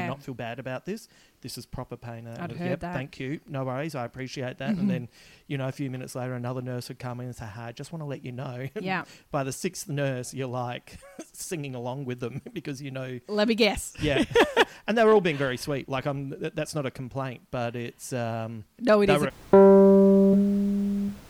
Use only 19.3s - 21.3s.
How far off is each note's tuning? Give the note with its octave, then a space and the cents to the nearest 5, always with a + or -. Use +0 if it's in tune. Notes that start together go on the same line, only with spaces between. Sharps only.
G3 -5
G3 +40